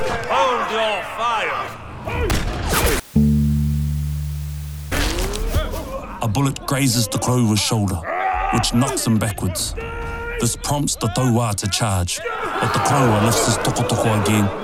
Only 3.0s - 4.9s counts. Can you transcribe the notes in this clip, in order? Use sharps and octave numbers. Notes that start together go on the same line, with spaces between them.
D2 A3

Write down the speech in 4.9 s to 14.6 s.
A bullet grazes the Koroua's shoulder, which knocks him backwards. This prompts the Tauā to charge, but the Koroua lifts his tokotoko again